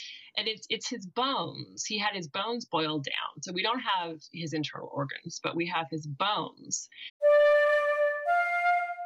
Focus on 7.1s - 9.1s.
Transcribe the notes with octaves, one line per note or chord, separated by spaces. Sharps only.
D5
F5